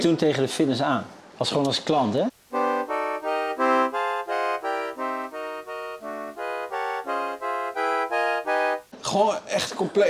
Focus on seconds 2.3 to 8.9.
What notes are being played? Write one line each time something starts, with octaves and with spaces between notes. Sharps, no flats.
B3 D4 G4 C5
D#4 F#4 A4 D5
D#4 G4 A#4 D#5
C4 E4 G4 C5
G#4 C5 F5 A5
F4 G#4 C5 D#5 F#5
E4 G4 A#4 D5 G5
C4 D#4 G4 C5 E5
D#4 F#4 A#4 D#5
F#4 A#4 D#5
A3 D4 F#4
F4 G#4 B4 D#5
G4 A#4 C#5 F#5 A5
C#4 F4 G#4 C5 D#5
F4 G#4 C5 E5
E4 G#4 B4 E5 G5
F4 A#4 D#5 G#5
D#4 G4 B4 D#5 G#5